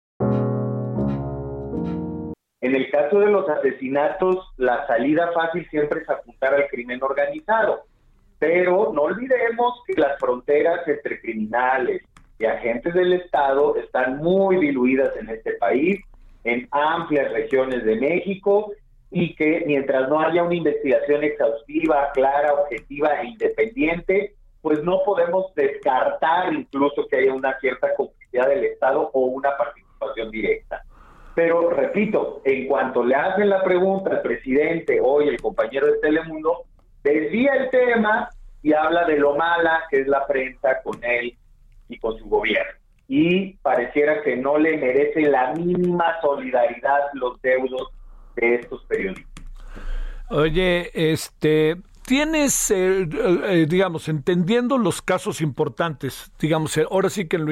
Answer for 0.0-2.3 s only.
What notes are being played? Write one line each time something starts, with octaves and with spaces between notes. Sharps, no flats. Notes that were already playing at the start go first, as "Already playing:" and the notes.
B2 G#3 C#4
C#2 C#3 G#3
F2 D#3 A#3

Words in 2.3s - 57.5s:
En el caso de los asesinatos, la salida fácil siempre es apuntar al crimen organizado, pero no olvidemos que las fronteras entre criminales y agentes del Estado están muy diluidas en este país en amplias regiones de México y que mientras no haya una investigación exhaustiva, clara, objetiva e independiente, pues no podemos descartar incluso que haya una cierta complicidad del Estado o una participación directa. Pero repito, en cuanto le hacen la pregunta al presidente, hoy el compañero de Telemundo, desvía el tema y habla de lo mala que es la prensa con él y con su gobierno y pareciera que no le merece la mínima solidaridad los deudos de estos periodistas. Oye, este, tienes, eh, eh, digamos, entendiendo los casos importantes, digamos, eh, ahora sí que en lo